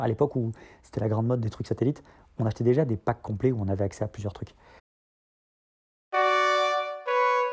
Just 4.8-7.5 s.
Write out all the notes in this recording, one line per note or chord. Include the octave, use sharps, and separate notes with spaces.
F#4 D5
B4 C#5